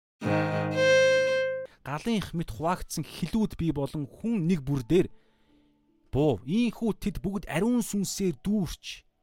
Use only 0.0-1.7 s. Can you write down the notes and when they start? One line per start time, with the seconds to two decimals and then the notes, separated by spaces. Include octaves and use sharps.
0.23 G#2 D#3
0.75 C5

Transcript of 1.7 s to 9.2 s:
галынх мэд хуваагдсан хилүүд бий болон хүн нэг бүр дээр буу. Ийхүү тэд бүгд ариун сүнсээр дүүрч